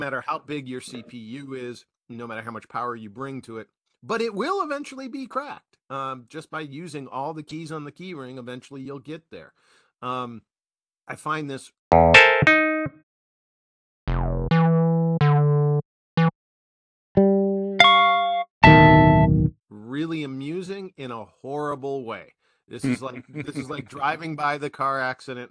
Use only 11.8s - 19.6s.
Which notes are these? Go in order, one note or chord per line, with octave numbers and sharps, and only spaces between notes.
E2
A4 A#4 C5 E5 G#5 A5
D#4
F1
E3
D3
E3
G3
F5 C#6
D1 B1 D#3 E5 A5